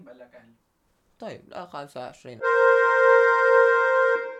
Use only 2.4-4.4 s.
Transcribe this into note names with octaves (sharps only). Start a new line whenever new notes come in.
A#4 C5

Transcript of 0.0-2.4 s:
بقول لك أهل. طيب لا 25